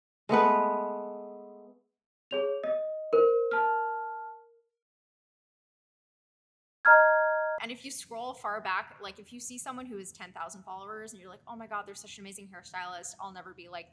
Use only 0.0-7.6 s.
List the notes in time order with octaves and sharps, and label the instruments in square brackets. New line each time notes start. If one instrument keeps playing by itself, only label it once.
[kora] G#3 A3 B3 B4
[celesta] G#4 C#5 F7
D#5
[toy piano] A#4 [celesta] C5
[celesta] A5 F6
D#5 A#5 F6 G#6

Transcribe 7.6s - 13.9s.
And if you scroll far back, like if you see someone who has 10,000 followers and you're like, oh my God, they're such an amazing hairstylist, I'll never be like